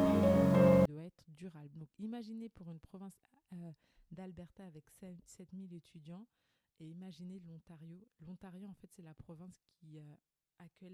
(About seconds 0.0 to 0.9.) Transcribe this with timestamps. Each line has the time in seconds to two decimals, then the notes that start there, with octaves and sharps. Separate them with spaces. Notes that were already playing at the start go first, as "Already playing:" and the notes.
Already playing: F#2 G#3 D#5
0.14 F#2
0.23 C#5
0.33 F#1
0.54 F#2 C5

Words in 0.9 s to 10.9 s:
doit être durable. Donc, imaginez pour une province euh, d'Alberta avec 7000 étudiants et imaginez l'Ontario. L'Ontario, en fait, c'est la province qui accueille